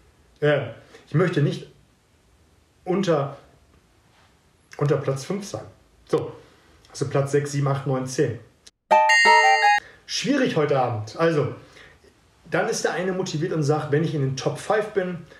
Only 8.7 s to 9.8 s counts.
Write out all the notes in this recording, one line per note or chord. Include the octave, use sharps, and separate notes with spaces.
D#5 G5 A5
A#6 C7 F7
A4 D#5 A#5
G5
G#5 G#6